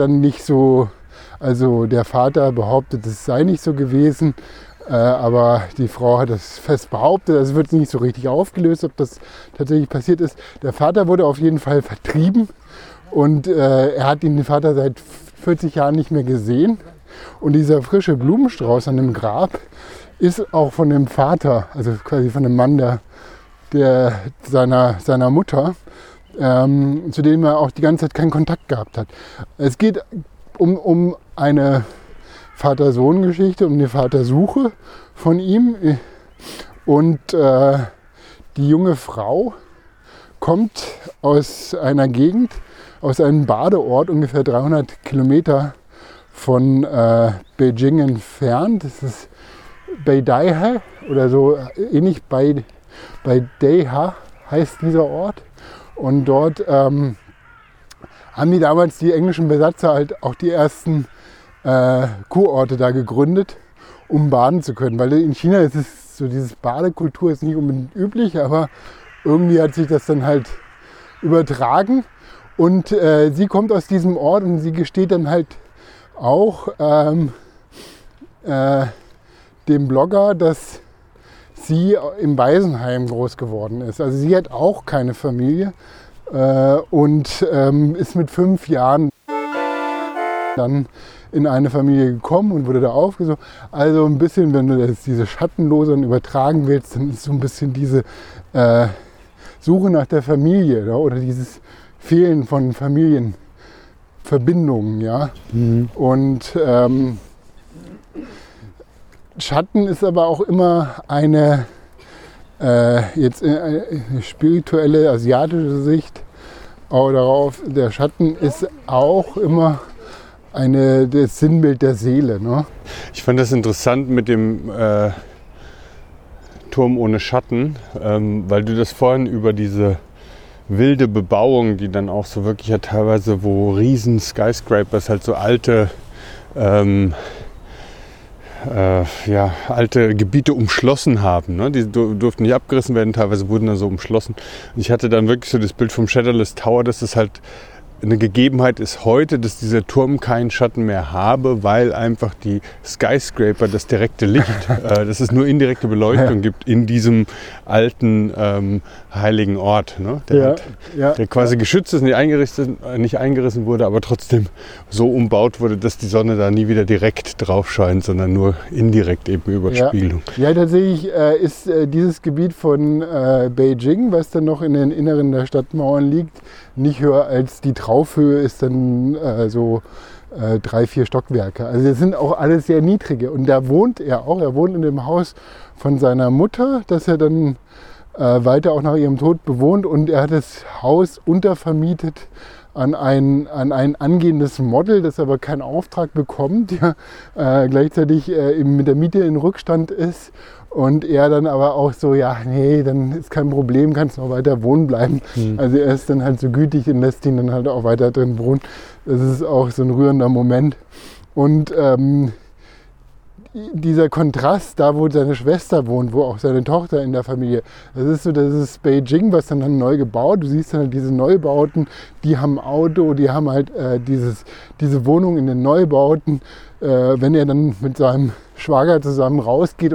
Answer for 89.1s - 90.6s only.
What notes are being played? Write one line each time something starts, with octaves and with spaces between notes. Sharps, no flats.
D4 A4 C#5
F4 B4 C#5 E5 A5 B5 D6 F6
E4
F4 A4 D#5 F5 F#5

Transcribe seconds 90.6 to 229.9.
dann in eine Familie gekommen und wurde da aufgesucht. Also ein bisschen, wenn du das, diese Schattenlosern übertragen willst, dann ist so ein bisschen diese äh, Suche nach der Familie ja, oder dieses Fehlen von Familienverbindungen. Ja? Mhm. Und ähm, Schatten ist aber auch immer eine äh, jetzt äh, eine spirituelle asiatische Sicht auch darauf. Der Schatten ist auch immer eine, das Sinnbild der Seele. Ne? Ich fand das interessant mit dem äh, Turm ohne Schatten, ähm, weil du das vorhin über diese wilde Bebauung, die dann auch so wirklich ja teilweise, wo riesen Skyscrapers halt so alte ähm, äh, ja, alte Gebiete umschlossen haben. Ne? Die durften nicht abgerissen werden, teilweise wurden dann so umschlossen. Ich hatte dann wirklich so das Bild vom Shadowless Tower, dass es halt eine Gegebenheit ist heute, dass dieser Turm keinen Schatten mehr habe, weil einfach die Skyscraper das direkte Licht, äh, dass es nur indirekte Beleuchtung ja. gibt in diesem alten ähm, heiligen Ort, ne? der, ja, hat, ja, der quasi geschützt ist, nicht, eingerichtet, äh, nicht eingerissen wurde, aber trotzdem so umbaut wurde, dass die Sonne da nie wieder direkt drauf scheint, sondern nur indirekt eben über Spiegelung. Ja, tatsächlich äh, ist äh, dieses Gebiet von äh, Beijing, was dann noch in den Inneren der Stadtmauern liegt, nicht höher als die Traufhöhe ist dann äh, so äh, drei, vier Stockwerke. Also das sind auch alles sehr niedrige. Und da wohnt er auch. Er wohnt in dem Haus von seiner Mutter, das er dann äh, weiter auch nach ihrem Tod bewohnt. Und er hat das Haus untervermietet an ein, an ein angehendes Model, das aber keinen Auftrag bekommt, ja, äh, gleichzeitig äh, mit der Miete in Rückstand ist und er dann aber auch so, ja, nee, dann ist kein Problem, kannst noch weiter wohnen bleiben. Mhm. Also er ist dann halt so gütig und lässt ihn dann halt auch weiter drin wohnen. Das ist auch so ein rührender Moment. Und ähm, dieser Kontrast, da wo seine Schwester wohnt, wo auch seine Tochter in der Familie, das ist so, das ist Beijing, was dann, dann neu gebaut. Du siehst dann halt diese Neubauten, die haben Auto, die haben halt äh, dieses, diese Wohnung in den Neubauten. Äh, wenn er dann mit seinem Schwager zusammen rausgeht